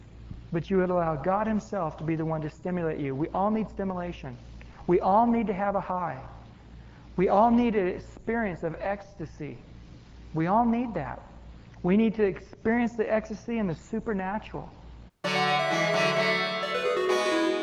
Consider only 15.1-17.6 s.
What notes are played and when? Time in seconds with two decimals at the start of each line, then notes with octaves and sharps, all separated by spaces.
15.24 D3 F#3 D5
15.36 F#5
15.47 F#5
15.59 E5
15.70 E3 G#3
15.94 D3 F#3
16.16 F#3 A3
16.63 D5
16.75 B4
16.85 G#4
16.97 F#4
17.09 G#3 B3 F#4
17.25 F#4
17.32 E4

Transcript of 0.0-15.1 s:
But you would allow God Himself to be the one to stimulate you. We all need stimulation. We all need to have a high. We all need an experience of ecstasy. We all need that. We need to experience the ecstasy and the supernatural.